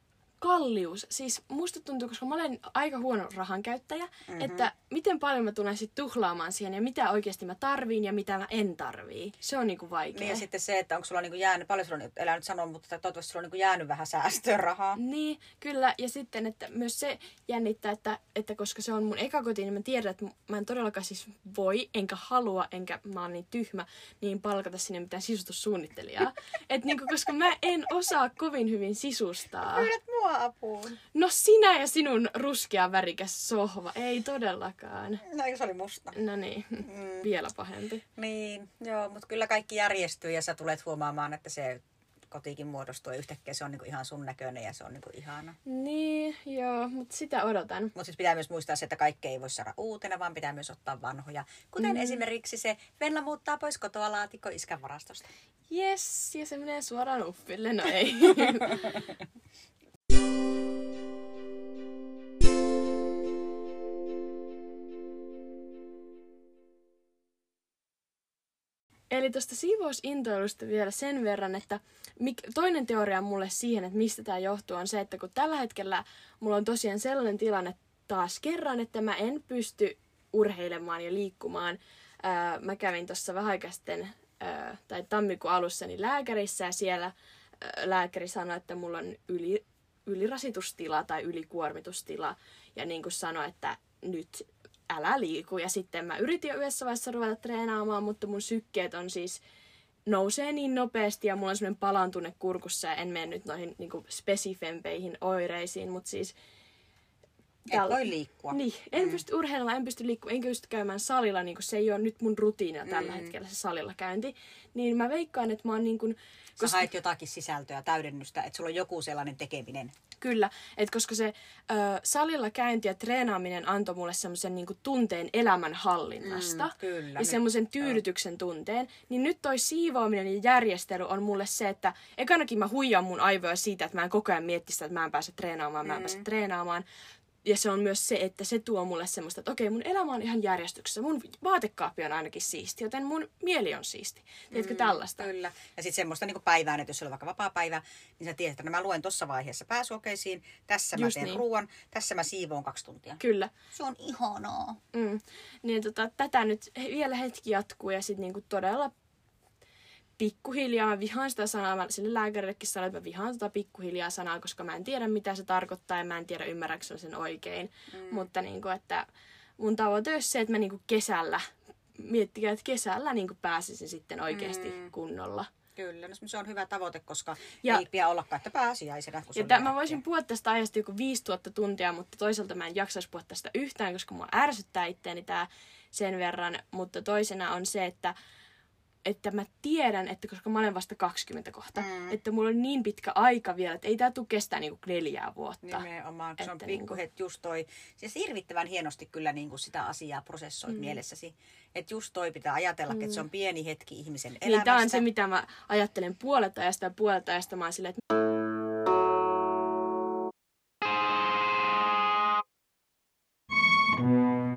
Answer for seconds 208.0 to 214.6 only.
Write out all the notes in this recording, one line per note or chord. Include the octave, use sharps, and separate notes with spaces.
A2
F#3
G#4 C5
C#6
B2